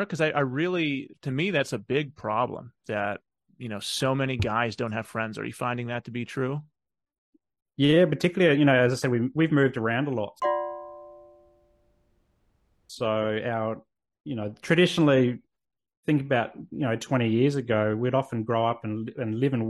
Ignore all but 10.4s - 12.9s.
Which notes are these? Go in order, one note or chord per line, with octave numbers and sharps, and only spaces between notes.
F4 D5 F#5 C6